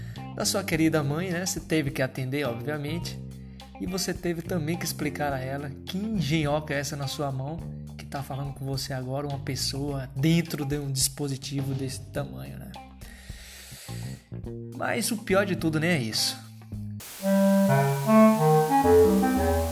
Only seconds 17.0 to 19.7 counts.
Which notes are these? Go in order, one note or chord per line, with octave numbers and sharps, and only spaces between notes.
G3
C#3
A3
D#3
C#4
F2
C2
C4
E2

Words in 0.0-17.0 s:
da sua querida mãe, né? Você teve que atender, obviamente. E você teve também que explicar a ela que engenhoca é essa na sua mão que está falando com você agora, uma pessoa dentro de um dispositivo desse tamanho, né? Mas o pior de tudo nem é isso.